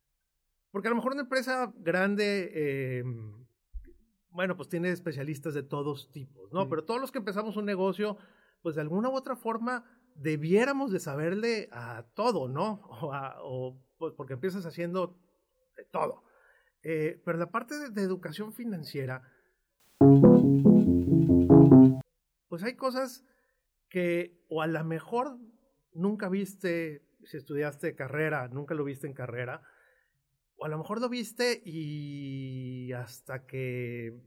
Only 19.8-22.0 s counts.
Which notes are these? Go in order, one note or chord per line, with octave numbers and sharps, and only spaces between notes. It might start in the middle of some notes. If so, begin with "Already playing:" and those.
C#3
F3 G#3 B3
C#3
F3 G#3 B3
F2
C#3 E3
F2
C#3 E3
C3